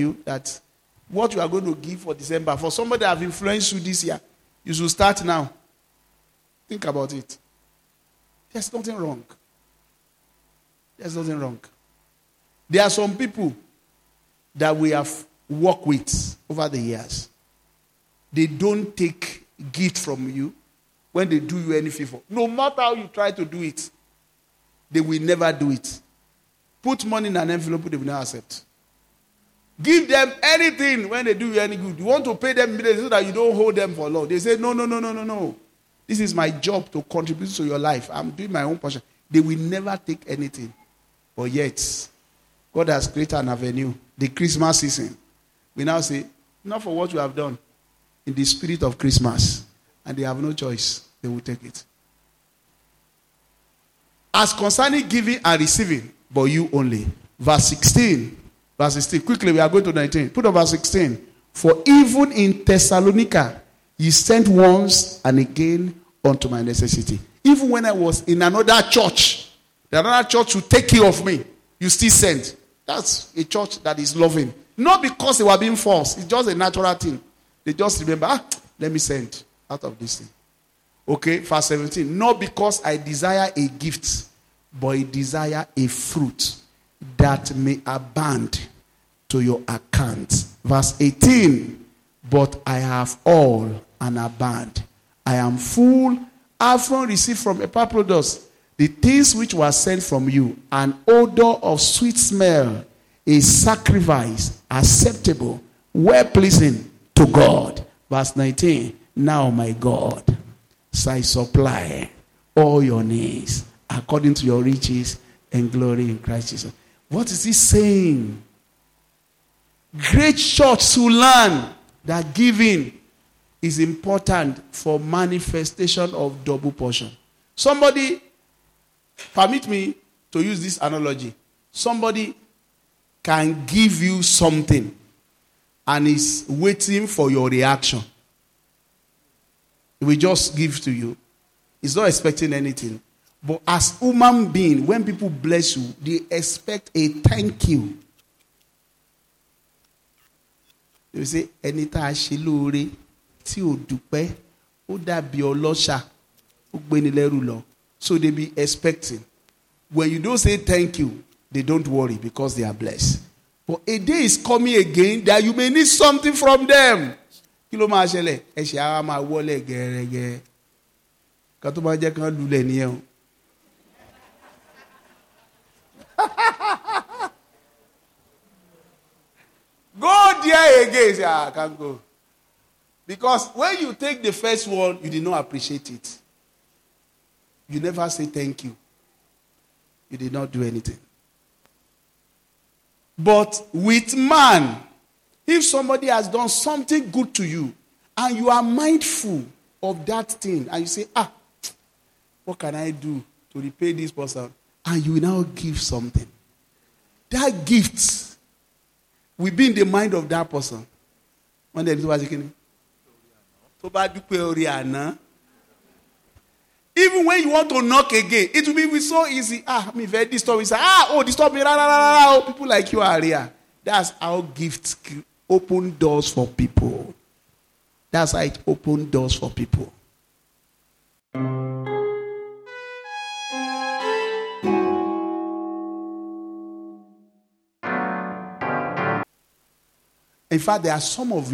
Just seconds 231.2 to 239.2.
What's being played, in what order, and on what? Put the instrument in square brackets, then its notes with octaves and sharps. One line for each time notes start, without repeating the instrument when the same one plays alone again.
[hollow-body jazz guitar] C3
G#4
[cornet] B4
G#5
[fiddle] C4
[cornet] G3 [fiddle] A4 B5
[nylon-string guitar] G#3 E4 F#4 C5 F#5 G#5
[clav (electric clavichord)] F#3 A3 B3 D4 F4
B2 D3 F3 C#4 G4
A2 D3 F#3 F4 G4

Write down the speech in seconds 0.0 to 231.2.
you that what you are going to give for December, for somebody that have influenced you this year, you should start now. Think about it. There's nothing wrong. There's nothing wrong. There are some people that we have worked with over the years. They don't take gift from you when they do you any favor. No matter how you try to do it, they will never do it. Put money in an envelope, they will not accept. Give them anything when they do you any good. You want to pay them so that you don't hold them for long. They say, No, no, no, no, no, no. This is my job to contribute to your life. I'm doing my own portion. They will never take anything. But yet, God has created an avenue. The Christmas season. We now say, not for what you have done in the spirit of Christmas. And they have no choice. They will take it. As concerning giving and receiving, but you only. Verse 16. Verse 16. Quickly, we are going to 19. Put on verse 16. For even in Thessalonica, he sent once and again unto my necessity. Even when I was in another church, the another church would take care of me, you still sent. That's a church that is loving. Not because they were being forced, it's just a natural thing. They just remember, ah, let me send out of this thing. Okay, verse 17. Not because I desire a gift, but I desire a fruit that may abound to your account. Verse 18. But I have all and abound. I am full, having received from Epaphroditus the things which were sent from you, an odor of sweet smell, a sacrifice acceptable, well pleasing to God. Verse 19. Now, my God, I supply all your needs according to your riches and glory in Christ Jesus. What is he saying? Great church to learn that giving is important for manifestation of double portion. Somebody, permit me to use this analogy. Somebody can give you something and is waiting for your reaction. He will just give to you. He's not expecting anything. But as human being, when people bless you, they expect a thank you. They say, ẹni tá a tí ò dúpẹ́ ó dàbí ọlọ́ṣà ó gbéni lẹ́rù lọ. So they be expecting. When you don't say thank you, they don't worry because they are blessed. But a day is coming again that you may need something from them. Kí ló máa ṣẹlẹ̀? Ẹ̀ṣẹ̀ ara wọlé gẹ́rẹ́gẹ́. Kan máa jẹ́ kán lulẹ̀. Go there again. Say, ah, I can't go. Because when you take the first one, you did not appreciate it. You never say thank you. You did not do anything. But with man, if somebody has done something good to you and you are mindful of that thing and you say, ah, what can I do to repay this person? And you now give something. That gift will be in the mind of that person. Wọ́n dẹ̀ ní tó dúpẹ́. Even when you want to knock again, it will be so easy. Ah, me very disturb. Ah, oh, disturb me. Oh, people like you are here. That's how gifts open doors for people. That's how it open doors for people.